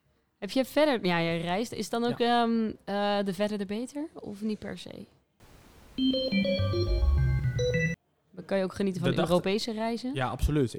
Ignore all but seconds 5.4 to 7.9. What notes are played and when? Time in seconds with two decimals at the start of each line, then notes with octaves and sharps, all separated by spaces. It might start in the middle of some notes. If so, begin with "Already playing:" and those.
5.98 C4
6.13 C5
6.32 G3
6.45 C#5
6.59 G2
6.73 F4
6.87 G#1
7.02 C#2
7.18 C3
7.44 B2
7.59 B4
7.74 E3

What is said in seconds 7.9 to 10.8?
Dan kan je ook genieten van dachten- Europese reizen? Ja, absoluut.